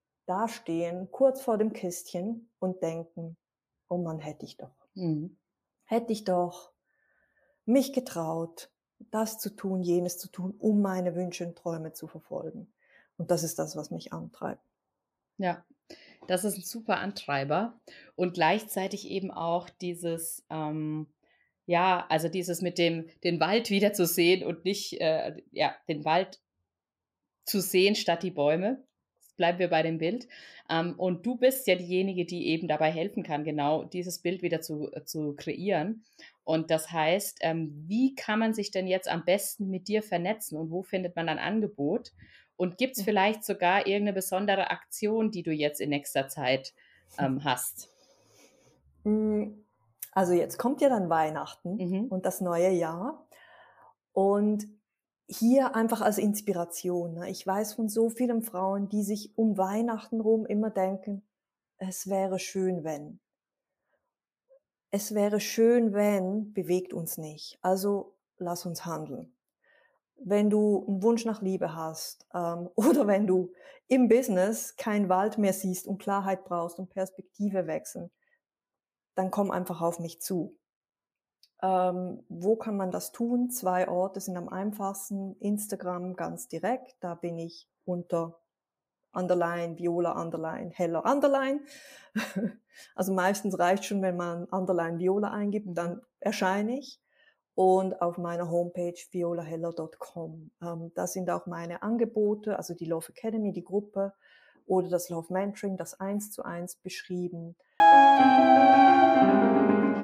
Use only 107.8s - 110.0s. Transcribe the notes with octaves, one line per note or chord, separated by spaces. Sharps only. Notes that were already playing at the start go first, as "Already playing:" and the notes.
Already playing: E4 G#5
C#4
C4 G5
E4
C#4
C#4
F4
E4
C4
G3
G#3
A#3
G#3
G#3
G#3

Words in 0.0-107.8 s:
dastehen, kurz vor dem Kistchen und denken, oh Mann, hätte ich doch. Mhm. Hätte ich doch mich getraut, das zu tun, jenes zu tun, um meine Wünsche und Träume zu verfolgen. Und das ist das, was mich antreibt. Ja, das ist ein super Antreiber und gleichzeitig eben auch dieses, ähm, ja, also dieses mit dem den Wald wiederzusehen und nicht, äh, ja, den Wald zu sehen statt die Bäume bleiben wir bei dem Bild. Ähm, und du bist ja diejenige, die eben dabei helfen kann, genau dieses Bild wieder zu, zu kreieren. Und das heißt, ähm, wie kann man sich denn jetzt am besten mit dir vernetzen und wo findet man ein Angebot? Und gibt es mhm. vielleicht sogar irgendeine besondere Aktion, die du jetzt in nächster Zeit ähm, hast? Mm, also jetzt kommt ja dann Weihnachten mhm. und das neue Jahr. Und hier einfach als Inspiration. Ne? Ich weiß von so vielen Frauen, die sich um Weihnachten rum immer denken, es wäre schön, wenn. Es wäre schön, wenn, bewegt uns nicht. Also lass uns handeln. Wenn du einen Wunsch nach Liebe hast ähm, oder wenn du im Business kein Wald mehr siehst und Klarheit brauchst und Perspektive wechseln, dann komm einfach auf mich zu. Ähm, wo kann man das tun? Zwei Orte sind am einfachsten. Instagram ganz direkt. Da bin ich unter Underline, Viola Underline, Heller Underline. also meistens reicht schon, wenn man Underline Viola eingibt, dann erscheine ich. Und auf meiner Homepage violaheller.com. Ähm, da sind auch meine Angebote, also die Love Academy, die Gruppe oder das Love Mentoring, das eins zu eins beschrieben.